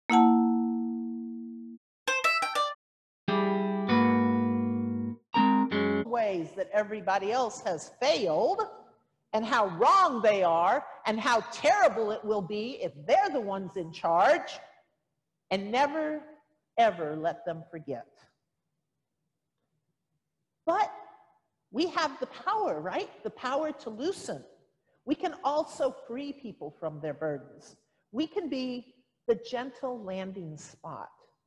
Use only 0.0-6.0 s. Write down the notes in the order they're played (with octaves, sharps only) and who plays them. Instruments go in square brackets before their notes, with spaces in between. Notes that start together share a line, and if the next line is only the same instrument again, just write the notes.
[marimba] A#3 E4 F#5 A5
[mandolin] C5
E5
G5
D5
[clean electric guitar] G3 E4 G4 G#4
G#2 A#3 F#4 B4
G#3 C4 A#4 A#5
F#2 F#3 G#3 C#4